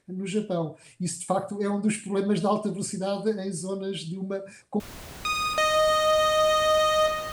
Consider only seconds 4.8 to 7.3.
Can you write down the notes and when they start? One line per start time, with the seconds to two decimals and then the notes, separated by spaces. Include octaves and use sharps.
5.25 D#6
5.58 D#5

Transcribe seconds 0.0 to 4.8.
no Japão. Isso, de facto, é um dos problemas da alta velocidade em zonas de uma com